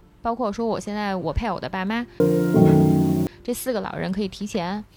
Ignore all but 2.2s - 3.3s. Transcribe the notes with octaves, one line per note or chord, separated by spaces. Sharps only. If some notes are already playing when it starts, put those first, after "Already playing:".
Already playing: F2 D3 F3 A#4 C5
F#2 D#3 F#3 A3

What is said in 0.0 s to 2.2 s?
包括说我现在我配偶的爸妈，